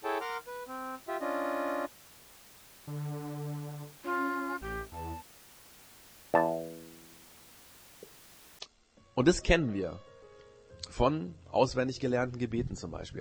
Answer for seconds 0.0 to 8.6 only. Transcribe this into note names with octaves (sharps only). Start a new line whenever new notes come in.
E4 G#4 A4 C#5 G5 A5
A#4 F#5 A#5 C6 D6 F6
B4
C4
F4 G4 E5
C#4 D4 F4 D#5
D3
C#4 F4
A1 G4
E2 A5
E2 A5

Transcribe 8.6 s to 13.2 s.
Und das kennen wir. von auswendig gelernten Gebeten zum Beispiel.